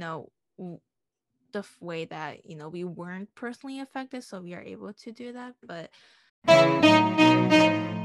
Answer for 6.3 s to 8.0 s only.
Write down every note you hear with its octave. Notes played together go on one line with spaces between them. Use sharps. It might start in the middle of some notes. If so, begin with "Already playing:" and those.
C#3 E3 E4
A2 F#3 D#4
B2 F#3 D#4
A2 F3 D#4